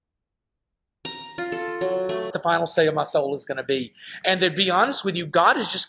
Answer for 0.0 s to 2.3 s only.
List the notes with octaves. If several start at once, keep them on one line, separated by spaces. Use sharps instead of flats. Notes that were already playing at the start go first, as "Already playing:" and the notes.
A#5
F4
A4
F#3
A3